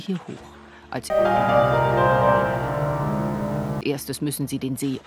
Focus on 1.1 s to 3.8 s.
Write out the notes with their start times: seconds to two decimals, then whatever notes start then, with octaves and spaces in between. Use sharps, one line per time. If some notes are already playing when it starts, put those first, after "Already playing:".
Already playing: G3 D#5 G5
1.19 A#2
1.25 F5 G#5
1.37 C2
1.49 D5 F5
1.55 C2
1.73 G3 A#4
1.91 A#2
1.97 C5
2.09 C2
2.21 A#4 D5
2.27 C2
2.45 F3
2.63 D3
2.81 D#2
2.99 G#3
3.17 F3
3.36 D3
3.54 D#2